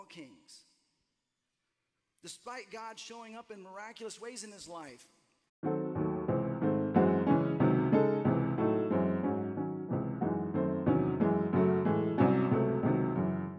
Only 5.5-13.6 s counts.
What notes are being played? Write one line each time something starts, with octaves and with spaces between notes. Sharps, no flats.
D#3 F#3 C4 F#4 A4
D#2 D#3 F#3 A3
C#2 C3 E3 C4
G#2 D#3 A3 C4
F#2 E3 G#3 C4 F#4
C#3 E3 G#3 C#4
C#2 C3 D#3 F#3
C#3 G#3 D#4 A4
C#2 C3 E3
A2 F#3 A3 D#4
F#2 E3 G#3 C4
G#2 F#3 C#4
D#3 F#3 C#4
C#2 C3 E3
F#2 E3 G#3 D#4 F#4
F#2 D#3 A3 C4
E2 C3 D#3 F#3 C#4
F#2 E3 G#3
F#2 C#3 F#3 A3
A2 E3 G#3
C2 C3 F#3 C#4
C#2 C3 F#3 A3
C#2 C3 D#3 F#3
F#2 C#3 E3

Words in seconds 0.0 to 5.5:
kings. despite God showing up in miraculous ways in his life,